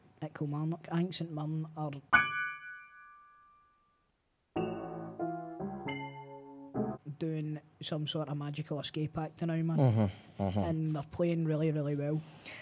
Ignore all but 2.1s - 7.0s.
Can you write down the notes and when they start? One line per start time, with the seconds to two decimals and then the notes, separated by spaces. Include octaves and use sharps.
2.13 D6 F#6 G#6 C#7 D7
4.56 A1 F3 A3 F#4 E7 F7
5.19 E3 F4
5.60 C#2 G3
5.85 C#3 C#4 A5 C7 F#7
6.74 D2 A2 C3 G#3 A3